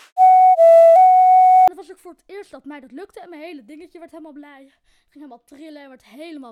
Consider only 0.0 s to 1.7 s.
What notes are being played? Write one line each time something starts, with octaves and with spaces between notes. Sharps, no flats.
F#5
E5
F#5